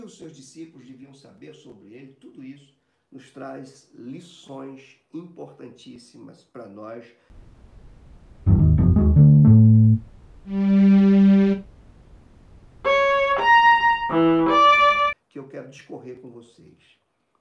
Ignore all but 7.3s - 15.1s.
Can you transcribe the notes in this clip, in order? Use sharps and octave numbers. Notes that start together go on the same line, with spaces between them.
F#1 E2 G2
G#1 D#2
F#1 E2 B2 F3
D#2 F#3 G#3
D3 A3
A2 A3
G3
C#5
A#5
E3
D5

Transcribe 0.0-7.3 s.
os seus discípulos deviam saber sobre ele, tudo isso nos traz lições importantíssimas para nós